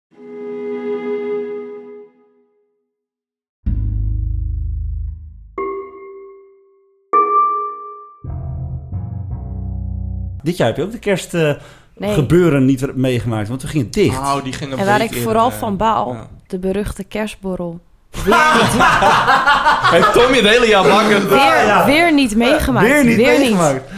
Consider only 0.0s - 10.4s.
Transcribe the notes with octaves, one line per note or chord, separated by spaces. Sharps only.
B3 G#4
G#1 D#2
G4
G#4
F1 D#2 B2
F#2 A#2 E3
B1 F#2 B2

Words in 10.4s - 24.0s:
Dit jaar heb je ook de kerstgebeuren Nee. gebeuren niet meegemaakt. Want we gingen dicht. Oh, die ging een En waar ik vooral van baal, ja. de beruchte kerstborrel. Heeft Tommy het hele jaar bakken? Weer, ja. weer niet meegemaakt. Weer niet meegemaakt.